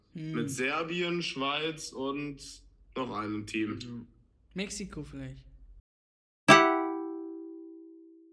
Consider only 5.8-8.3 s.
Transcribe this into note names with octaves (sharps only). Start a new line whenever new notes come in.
E4 G4 F#5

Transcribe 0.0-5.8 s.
Hm. Mit Serbien, Schweiz und noch einem Team. Mexiko vielleicht.